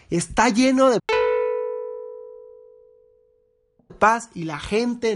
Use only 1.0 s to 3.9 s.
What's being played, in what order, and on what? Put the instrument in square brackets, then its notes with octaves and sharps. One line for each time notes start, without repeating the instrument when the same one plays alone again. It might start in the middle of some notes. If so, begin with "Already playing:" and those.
[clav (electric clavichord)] A4 B4